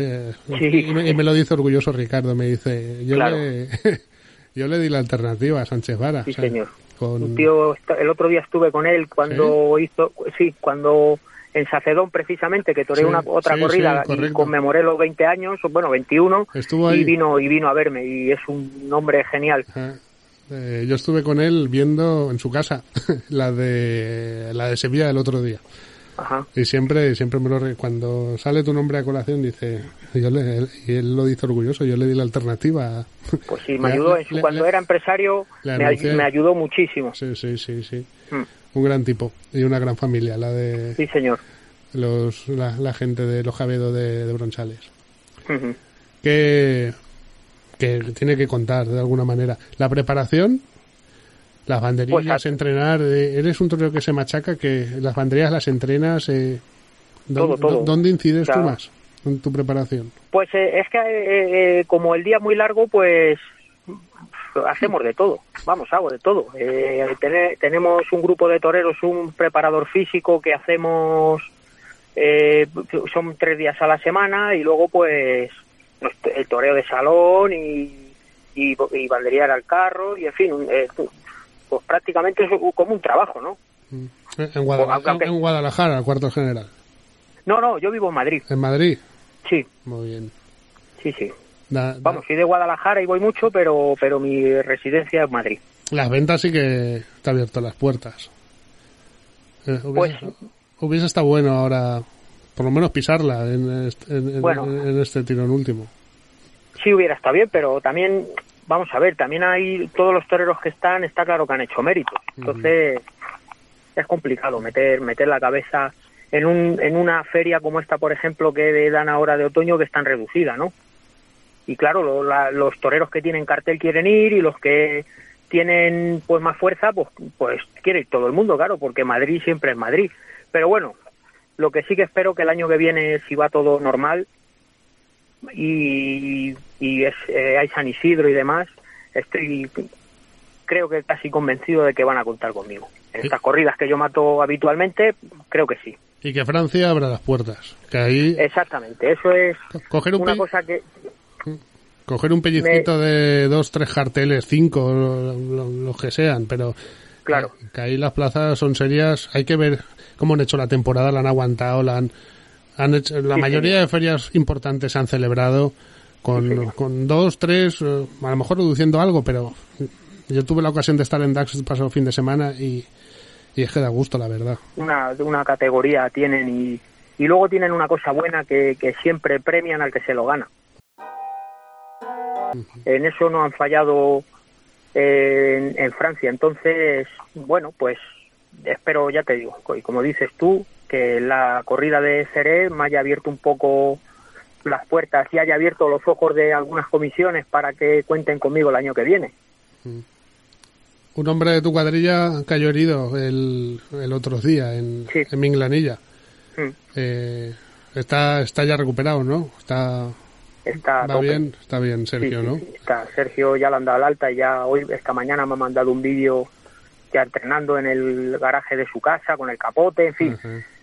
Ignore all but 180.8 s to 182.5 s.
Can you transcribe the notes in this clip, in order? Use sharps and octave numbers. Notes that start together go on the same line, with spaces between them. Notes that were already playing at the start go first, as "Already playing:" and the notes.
B4 D#5 G5 A#5
A#3 B3 F#5 G#5
G3 D#5 C6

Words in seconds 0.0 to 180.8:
¿eh? Sí. Y, me, y me lo dice orgulloso Ricardo. Me dice, yo, Claro. le, yo le di la alternativa a Sánchez Vara. sí, o sea, señor. Con, Un tío, el otro día estuve con él cuando hizo, sí, cuando en Sacedón precisamente, que toré Sí, una otra corrida y conmemoré los 20 años, bueno, 21, Estuvo ahí. y vino y vino a verme y es un hombre genial. Eh, yo estuve con él viendo en su casa la de la de Sevilla el otro día. Ajá. Y siempre, siempre me lo re- cuando sale tu nombre a colación dice, yo le, y él lo dice orgulloso, yo le di la alternativa. Pues sí, me Le- ayudó. en su- le- cuando era empresario, me, ay- me ayudó muchísimo. Sí, sí, sí, sí. Mm, Un gran tipo y una gran familia, la de Sí, señor. los, la, la gente de los Javedo de, de Bronchales. Que, que tiene que contar de alguna manera. La preparación, las banderillas, Pues entrenar. eh, eres un torero que se machaca, que las banderillas las entrenas. Eh, ¿dó- Todo, todo. dó- ¿Dónde incides tú Claro. más en tu preparación? Pues eh, es que eh, como el día es muy largo, pues hacemos de todo. Vamos, hago de todo. Eh, tene- tenemos un grupo de toreros, un preparador físico que hacemos, eh, son tres días a la semana y luego pues, el toreo de salón y, y, y banderillar al carro y en fin, eh, pues prácticamente es como un trabajo, ¿no? Mm. En, Guadalajara, aunque- en Guadalajara, el cuarto general. No, no, yo vivo en Madrid, En Madrid. sí, Muy bien. sí, sí. Da- da- Vamos, soy de Guadalajara y voy mucho, pero, pero mi residencia es Madrid. las ventas sí que está abierto las puertas. Eh, hubiese, Pues- hubiese estado bueno ahora, por lo menos pisarla en este, en- en- Bueno. en este tirón último. Sí hubiera estado bien, pero también, vamos a ver, también hay todos los toreros que están, está claro que han hecho méritos. Entonces, es complicado meter, meter la cabeza en, un, en una feria como esta, por ejemplo, que dan ahora de otoño, que es tan reducida, ¿no? Y claro, lo- la- los toreros que tienen cartel quieren ir y los que tienen pues más fuerza, pues, pues quiere ir todo el mundo, claro, porque Madrid siempre es Madrid. Pero bueno, lo que sí que espero que el año que viene, si va todo normal, y, y es, eh, hay San Isidro y demás, estoy creo que casi convencido de que van a contar conmigo. En estas corridas que yo mato habitualmente, creo que sí. Y que Francia abra las puertas. Que ahí Exactamente, eso es coger un, una pe- cosa que coger un pellizquito de dos, tres carteles, cinco, lo- lo- los que sean, pero Claro. que ahí las plazas son serias. Hay que ver cómo han hecho la temporada, la han aguantado, la han, han hecho, la Sí, mayoría de ferias importantes se han celebrado con, con dos, tres, eh, a lo mejor reduciendo algo, pero yo tuve la ocasión de estar en DAX el pasado fin de semana y, y es que da gusto, la verdad. una, una categoría tienen y, y luego tienen una cosa buena que, que siempre premian al que se lo gana.